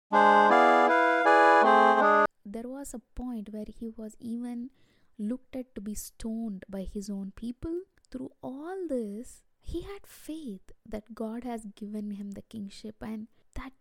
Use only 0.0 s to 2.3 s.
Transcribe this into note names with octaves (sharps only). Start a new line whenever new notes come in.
G#3 D4 G#4 C5
B3 E4 G#4 D5 F5
E4 B4 F5
E4 G#4 B4 D5 G#5
A3 C4 G#4 C5
G#3 D4 G#4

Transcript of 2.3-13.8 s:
there was a point where he was even looked at to be stoned by his own people. Through all this, he had faith that God has given him the kingship, and that